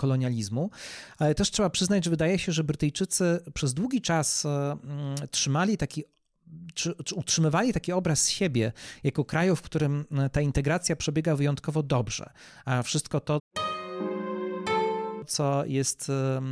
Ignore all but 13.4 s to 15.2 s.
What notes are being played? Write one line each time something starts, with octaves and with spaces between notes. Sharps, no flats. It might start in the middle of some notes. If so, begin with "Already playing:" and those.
F#3 C5 D#5
G#3 D#4
A4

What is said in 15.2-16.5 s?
co jest